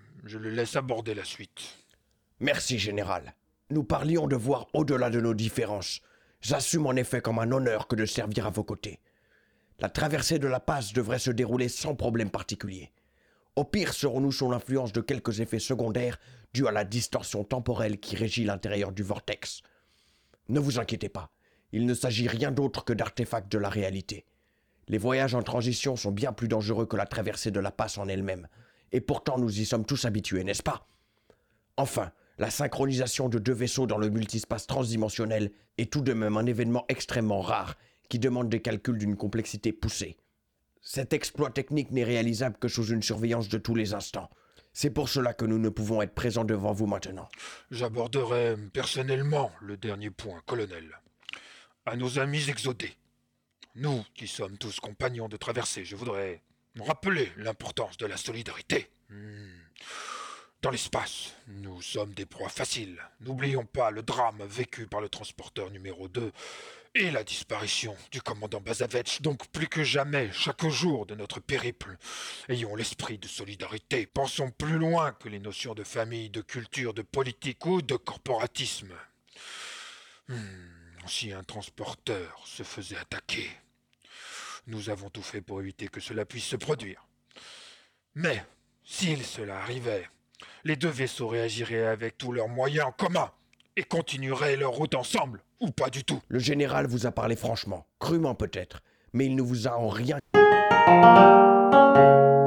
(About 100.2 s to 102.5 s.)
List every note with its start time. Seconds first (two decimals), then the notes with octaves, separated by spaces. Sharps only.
100.34 G#4
100.52 D#5
100.71 A#4
100.87 F3
101.03 A#3
101.16 G3
101.72 C#4
101.95 C#3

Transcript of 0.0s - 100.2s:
je le laisse aborder la suite. Merci, général. Nous parlions de voir au-delà de nos différences. J'assume en effet comme un honneur que de servir à vos côtés. La traversée de la passe devrait se dérouler sans problème particulier. Au pire, serons-nous sous l'influence de quelques effets secondaires dus à la distorsion temporelle qui régit l'intérieur du vortex. Ne vous inquiétez pas, il ne s'agit rien d'autre que d'artefacts de la réalité. Les voyages en transition sont bien plus dangereux que la traversée de la passe en elle-même, et pourtant nous y sommes tous habitués, n'est-ce pas? Enfin, la synchronisation de deux vaisseaux dans le multispace transdimensionnel est tout de même un événement extrêmement rare qui demande des calculs d'une complexité poussée. Cet exploit technique n'est réalisable que sous une surveillance de tous les instants. C'est pour cela que nous ne pouvons être présents devant vous maintenant. J'aborderai personnellement le dernier point, colonel. À nos amis exodés. Nous, qui sommes tous compagnons de traversée, je voudrais rappeler l'importance de la solidarité. Hmm. Dans l'espace, nous sommes des proies faciles. N'oublions pas le drame vécu par le transporteur numéro 2 et la disparition du commandant Bazavech. Donc plus que jamais, chaque jour de notre périple, ayons l'esprit de solidarité. Pensons plus loin que les notions de famille, de culture, de politique ou de corporatisme. Hmm, si un transporteur se faisait attaquer, nous avons tout fait pour éviter que cela puisse se produire. Mais, s'il cela arrivait, les deux vaisseaux réagiraient avec tous leurs moyens en commun et continueraient leur route ensemble, ou pas du tout. Le général vous a parlé franchement, crûment peut-être, mais il ne vous a en rien